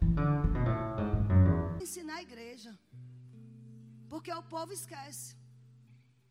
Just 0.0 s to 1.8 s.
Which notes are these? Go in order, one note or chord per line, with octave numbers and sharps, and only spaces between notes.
E3
D3
D3
B2
A2
G#2
G#2
F#2
E2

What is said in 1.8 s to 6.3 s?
ensinar a igreja. Porque o povo esquece.